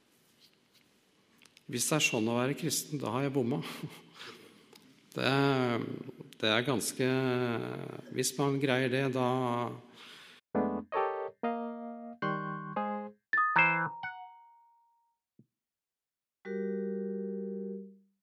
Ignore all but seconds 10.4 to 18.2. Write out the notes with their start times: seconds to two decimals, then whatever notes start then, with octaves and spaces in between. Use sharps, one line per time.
10.54 F2 G#3 A3 B3 D4
10.92 G4 A4 A#4 C#5 D#5
11.43 A#3 D#5 F5
12.22 D#3 G3 C6 C#6 F#6 G6
12.76 G#3 G#4 C5
13.33 D#6 A6
13.56 E3 C5 A#5
14.03 F#5
16.45 G3 F#4 G4 A#4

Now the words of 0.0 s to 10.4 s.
Hvis det er sånn å være kristen, da har jeg bomma. Det, det, er ganske Hvis man greier det, da